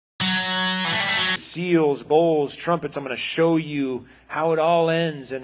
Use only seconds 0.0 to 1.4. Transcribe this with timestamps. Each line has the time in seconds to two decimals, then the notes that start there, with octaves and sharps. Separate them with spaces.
0.21 F#3
0.85 E3
0.92 A3
1.00 G3
1.09 A3
1.17 F#3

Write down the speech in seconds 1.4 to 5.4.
seals, bowls, trumpets. I'm going to show you how it all ends and